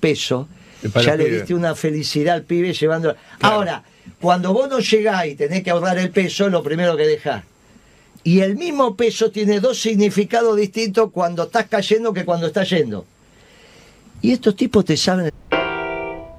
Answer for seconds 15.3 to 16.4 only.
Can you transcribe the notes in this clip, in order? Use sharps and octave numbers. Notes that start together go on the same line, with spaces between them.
E3 E4 F#4 G4 A#4 C5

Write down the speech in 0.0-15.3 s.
peso, ya le diste una felicidad al pibe llevándolo. Ahora, cuando vos no llegás y tenés que ahorrar el peso, es lo primero que dejás. Y el mismo peso tiene dos significados distintos cuando estás cayendo que cuando estás yendo. Y estos tipos te saben